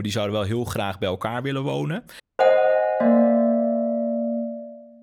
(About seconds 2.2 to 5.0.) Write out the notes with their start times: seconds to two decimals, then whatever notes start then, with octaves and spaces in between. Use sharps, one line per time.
2.39 C5 D#5 F#5 G#5
3.00 A#3 D5 E5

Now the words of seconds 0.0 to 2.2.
die zouden wel heel graag bij elkaar willen wonen.